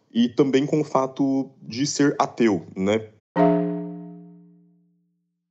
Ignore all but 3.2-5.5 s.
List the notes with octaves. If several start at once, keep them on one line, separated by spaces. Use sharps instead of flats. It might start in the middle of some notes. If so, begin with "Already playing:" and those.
F3 D4 G#4 E5 F5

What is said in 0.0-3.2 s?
e também com o fato de ser ateu, né?